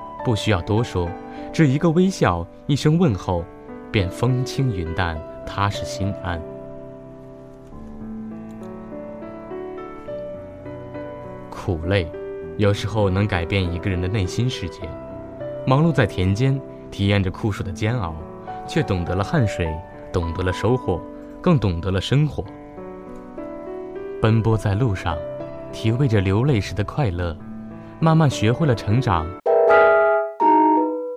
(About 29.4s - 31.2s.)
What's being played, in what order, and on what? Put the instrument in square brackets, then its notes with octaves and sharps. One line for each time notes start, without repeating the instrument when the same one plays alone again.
[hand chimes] G#4 A#4 B4 D5 E5 G5
G#4 E5 G#5 D#6 F6 B6
D#4 E4 F#4 G#4 A5 A#5
B4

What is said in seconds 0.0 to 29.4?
不需要多说，只一个微笑，一声问候，便风轻云淡，踏实心安。苦累，有时候能改变一个人的内心世界。忙碌在田间，体验着酷暑的煎熬，却懂得了汗水，懂得了收获，更懂得了生活。奔波在路上，体味着流泪时的快乐。慢慢学会了成长，